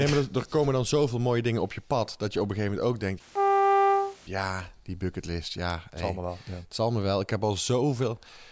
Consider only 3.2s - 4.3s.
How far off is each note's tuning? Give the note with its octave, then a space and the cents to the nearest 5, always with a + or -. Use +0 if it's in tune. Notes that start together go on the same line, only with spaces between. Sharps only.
G4 +15